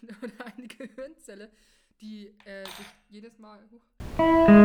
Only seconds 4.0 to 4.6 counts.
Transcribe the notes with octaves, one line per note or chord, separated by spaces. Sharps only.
E4
G#3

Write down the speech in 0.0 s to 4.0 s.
oder eine Gehirnzelle, die äh, sich jedes Mal, huch,